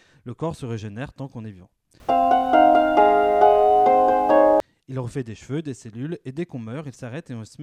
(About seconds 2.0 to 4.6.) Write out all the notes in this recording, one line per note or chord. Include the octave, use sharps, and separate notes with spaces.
C4 F5
F#5
D#4 F5
F5
G#3 F5
G#3 F#5
C4 C5
C5
D#4 C#5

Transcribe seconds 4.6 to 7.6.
Il refait des cheveux, des cellules, et dès qu'on meurt, il s'arrête et on se